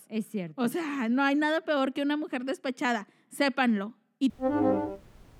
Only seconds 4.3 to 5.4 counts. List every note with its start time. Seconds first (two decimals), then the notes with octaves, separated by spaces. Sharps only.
4.41 C4
4.47 G#2 D4
4.60 G3 C4
4.73 D4
4.81 G3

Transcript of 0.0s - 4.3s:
Es cierto. O sea, no hay nada peor que una mujer despechada. Sépanlo y